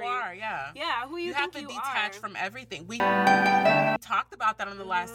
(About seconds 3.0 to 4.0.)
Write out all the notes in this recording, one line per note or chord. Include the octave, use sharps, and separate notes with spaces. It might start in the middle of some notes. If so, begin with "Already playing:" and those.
Already playing: A2 G3 B3
G5
G5
D3 A3 E5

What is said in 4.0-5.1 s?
talked about that on the last